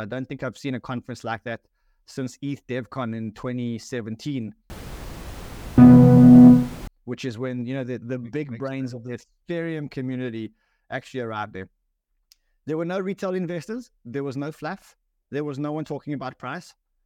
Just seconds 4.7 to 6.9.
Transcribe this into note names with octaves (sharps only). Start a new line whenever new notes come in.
C3 E3 F3 B3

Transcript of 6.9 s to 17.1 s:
which is when you know the, the big brains of the Ethereum community actually arrived there. There were no retail investors. There was no fluff. There was no one talking about price.